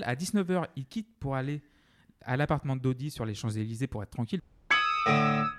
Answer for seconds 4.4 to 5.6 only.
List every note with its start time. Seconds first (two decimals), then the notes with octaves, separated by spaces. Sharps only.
4.71 D#6 E6 G#6 C#7 F#7
5.06 A2 D3